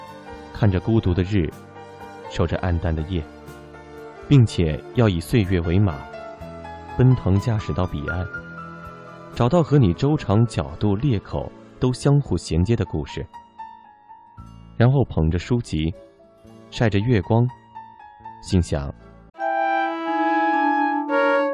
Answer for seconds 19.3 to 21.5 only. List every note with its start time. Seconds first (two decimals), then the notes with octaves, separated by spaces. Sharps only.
19.40 E4 E5 G5 G#5
20.08 D#4 G#5
20.53 D4 A5
21.10 A#4 C#5